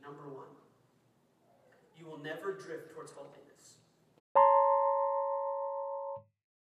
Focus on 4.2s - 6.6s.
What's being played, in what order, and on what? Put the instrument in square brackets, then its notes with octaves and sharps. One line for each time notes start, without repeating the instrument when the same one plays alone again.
[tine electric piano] C#5 A5 A#5 C6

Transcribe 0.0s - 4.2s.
Number one, you will never drift towards holiness.